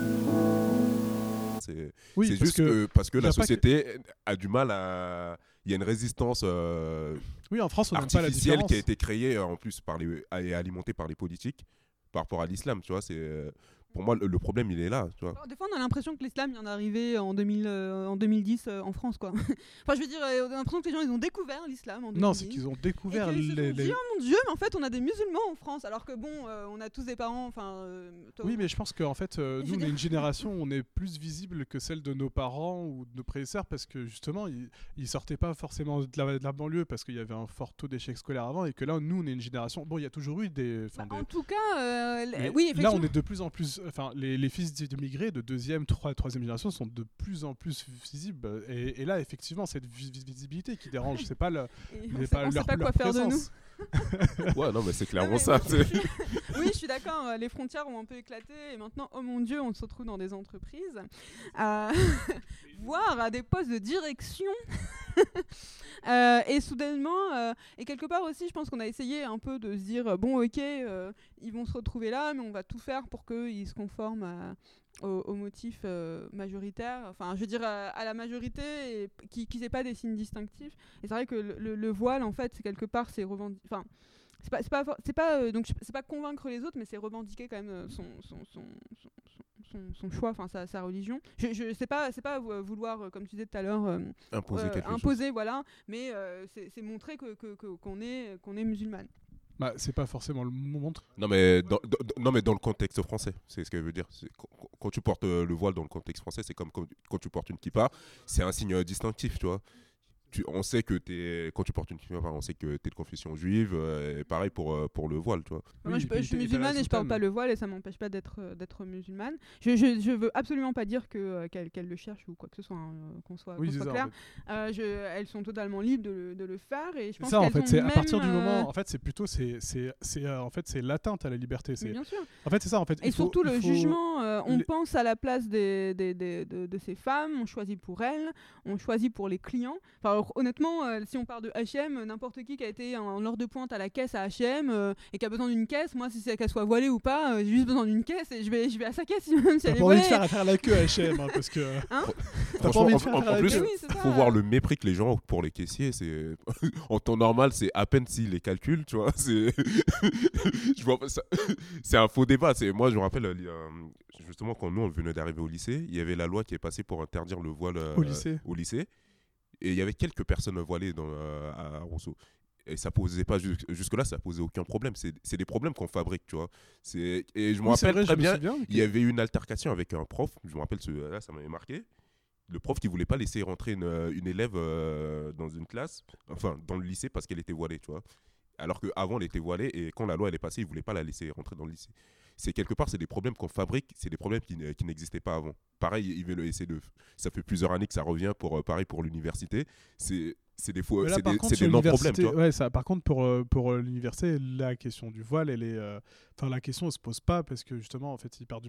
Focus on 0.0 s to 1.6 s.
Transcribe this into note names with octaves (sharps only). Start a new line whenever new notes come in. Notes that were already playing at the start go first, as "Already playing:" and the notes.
Already playing: B1 A2 E3 F#6
A2 E3
B1